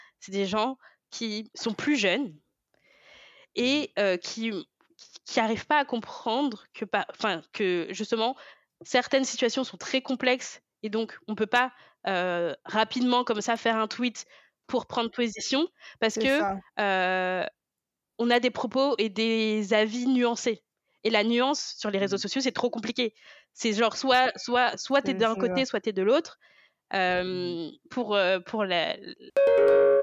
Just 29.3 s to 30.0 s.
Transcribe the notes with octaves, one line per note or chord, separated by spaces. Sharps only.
C#5
A#4
G#4
C#5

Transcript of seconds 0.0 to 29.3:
c'est des gens qui sont plus jeunes et euh, qui qui n'arrivent pas à comprendre que, enfin, que justement certaines situations sont très complexes et donc on peut pas euh, rapidement comme ça faire un tweet pour prendre position parce que euh, on a des propos et des avis nuancés. Et la nuance sur les réseaux mmh. sociaux, c'est trop compliqué. C'est genre soit soit soit t'es d'un côté, soit t'es de l'autre. Euh, pour euh, pour la,